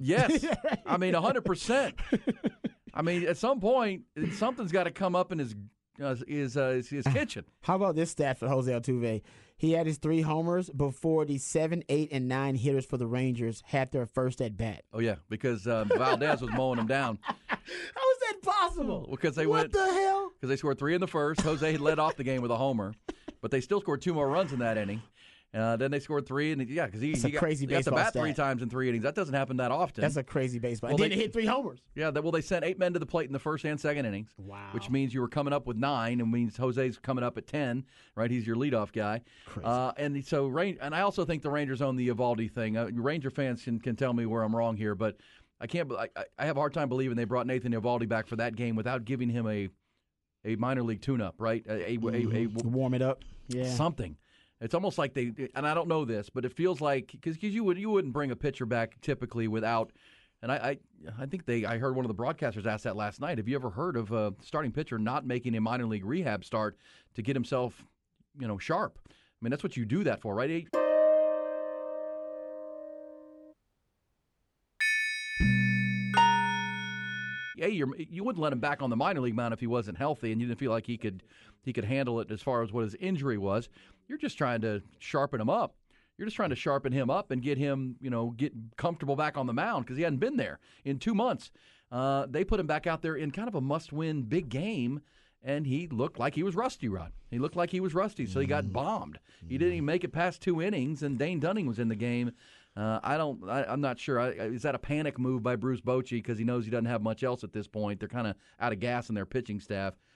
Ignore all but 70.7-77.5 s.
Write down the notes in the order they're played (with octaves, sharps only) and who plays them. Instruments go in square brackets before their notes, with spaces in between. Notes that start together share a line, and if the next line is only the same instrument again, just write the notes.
[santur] D#4 C5 D5 D#5
[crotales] A6 C#7 D#7
[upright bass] B2 G3
[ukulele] G#4 A#5 [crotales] F#6